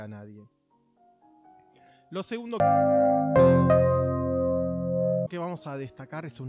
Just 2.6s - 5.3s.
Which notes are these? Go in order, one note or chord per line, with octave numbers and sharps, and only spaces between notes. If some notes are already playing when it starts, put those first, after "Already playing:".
Already playing: G#2 D#3 C4 D5 F5 G5
F2 C3 F3 C4 C5
D#5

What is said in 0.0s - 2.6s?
a nadie. Lo segundo